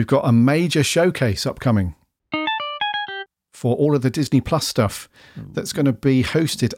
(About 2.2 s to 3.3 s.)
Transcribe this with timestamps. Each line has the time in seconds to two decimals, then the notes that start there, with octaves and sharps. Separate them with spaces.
2.34 D#4
2.47 A5
2.60 D5
2.81 G#5
2.94 G#5
3.08 G4